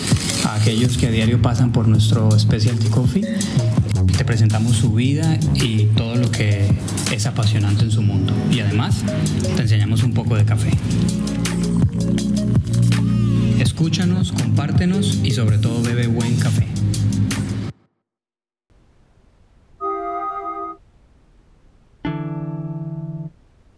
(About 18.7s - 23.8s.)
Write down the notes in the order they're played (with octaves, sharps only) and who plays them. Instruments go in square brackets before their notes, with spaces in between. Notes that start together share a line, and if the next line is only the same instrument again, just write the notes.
[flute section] E4 G4 F5 D#6
[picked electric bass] D3 E3 D4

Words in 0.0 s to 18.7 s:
a aquellos que a diario pasan por nuestro Specialty Coffee te presentamos su vida y todo lo que es apasionante en su mundo. Y además te enseñamos un poco de café. Escúchanos, compártenos y sobre todo bebe buen café.